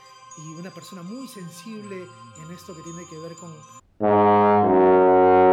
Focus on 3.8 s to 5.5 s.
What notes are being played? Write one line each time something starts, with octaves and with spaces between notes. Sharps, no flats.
G#2
F#2